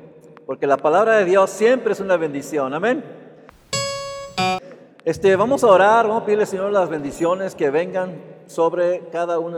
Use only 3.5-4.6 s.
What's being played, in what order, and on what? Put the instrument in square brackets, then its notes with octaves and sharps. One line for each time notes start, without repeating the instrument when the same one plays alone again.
[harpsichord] C#5
F#3